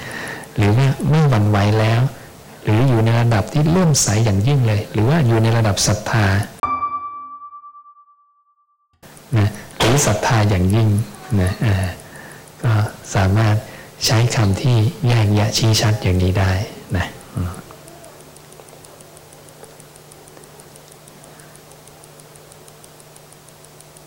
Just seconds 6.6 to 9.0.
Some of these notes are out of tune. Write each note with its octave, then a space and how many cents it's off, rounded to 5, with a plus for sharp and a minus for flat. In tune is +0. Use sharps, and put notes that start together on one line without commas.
D6 -20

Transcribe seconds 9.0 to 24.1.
นะหรือศรัทธาอย่างยิ่งนะก็สามารถใช้คำที่แยกแยะชี้ชัดอย่างนี้ได้นะ